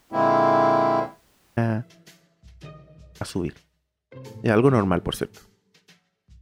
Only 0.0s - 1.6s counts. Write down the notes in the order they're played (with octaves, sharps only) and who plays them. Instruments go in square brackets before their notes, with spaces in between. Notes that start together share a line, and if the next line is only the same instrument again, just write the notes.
[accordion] A#2 D3 G#3 A#3 C4 E4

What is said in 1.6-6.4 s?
a, a subir. Es algo normal, por cierto.